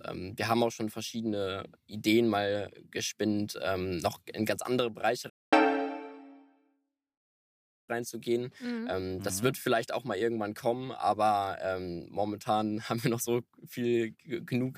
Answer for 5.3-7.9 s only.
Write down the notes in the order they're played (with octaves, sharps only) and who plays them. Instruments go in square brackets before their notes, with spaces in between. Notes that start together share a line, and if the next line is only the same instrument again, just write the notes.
[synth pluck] C#4 D#4 A4 F5 G5 E7